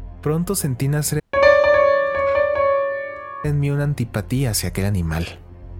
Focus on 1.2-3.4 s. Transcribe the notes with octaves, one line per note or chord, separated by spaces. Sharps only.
C#5
D5
D5
C#5
C#5
D5
C#5